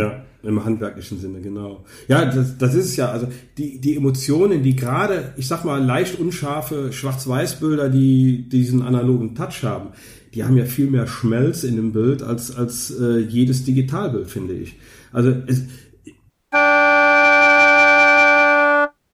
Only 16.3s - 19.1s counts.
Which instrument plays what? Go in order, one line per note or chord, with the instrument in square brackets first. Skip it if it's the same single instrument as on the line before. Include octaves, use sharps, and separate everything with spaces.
[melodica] D4 [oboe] G5